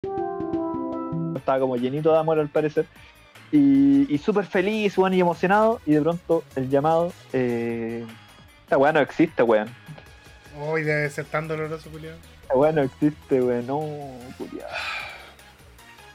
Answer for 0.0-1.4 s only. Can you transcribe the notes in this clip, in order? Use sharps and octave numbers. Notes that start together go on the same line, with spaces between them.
G4
F4
E4
E4
C4
E5
E3